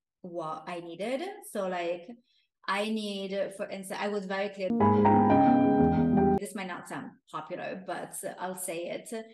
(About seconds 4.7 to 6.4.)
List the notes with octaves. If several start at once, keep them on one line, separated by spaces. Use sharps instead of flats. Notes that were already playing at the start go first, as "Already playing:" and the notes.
Already playing: A#3
G#2 G#5 B5
G#2
G5 A#5
B3
C#3 D#5 G5
B3
G#3
E2
E2
G3 G5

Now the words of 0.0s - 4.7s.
what I needed. So like I need, for instance, I was very clear.